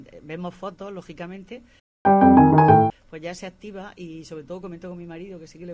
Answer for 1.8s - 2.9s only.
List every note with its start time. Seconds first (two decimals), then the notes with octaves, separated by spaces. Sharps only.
2.05 G3 G5
2.21 F2 G5
2.37 D#3 G#5
2.52 D#3
2.58 G#5
2.68 A2 G5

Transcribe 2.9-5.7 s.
pues ya se activa y sobre todo comento con mi marido, que sí que le